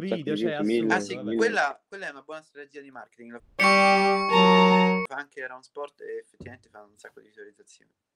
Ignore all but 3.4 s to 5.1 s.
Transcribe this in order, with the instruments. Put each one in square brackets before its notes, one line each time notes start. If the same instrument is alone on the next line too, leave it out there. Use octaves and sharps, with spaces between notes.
[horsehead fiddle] G3 D5 [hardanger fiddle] G4 [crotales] C#6 C#7
[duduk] F#3 [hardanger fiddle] A#4 [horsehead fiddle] A5 A#5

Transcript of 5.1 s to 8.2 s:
fa anche Round Sport e effettivamente fa un sacco di visualizzazioni.